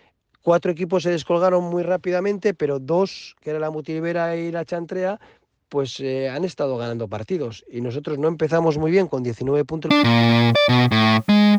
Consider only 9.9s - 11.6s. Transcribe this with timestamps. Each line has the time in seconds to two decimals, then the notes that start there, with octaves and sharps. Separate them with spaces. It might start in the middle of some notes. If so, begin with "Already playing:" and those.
9.91 D4
10.04 A#2
10.55 D5
10.69 B2
10.92 A2
11.29 G#3